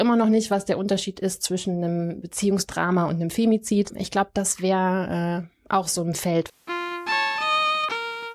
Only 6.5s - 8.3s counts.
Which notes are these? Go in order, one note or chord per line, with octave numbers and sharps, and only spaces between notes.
F4
C#5 A5
D#5
A#4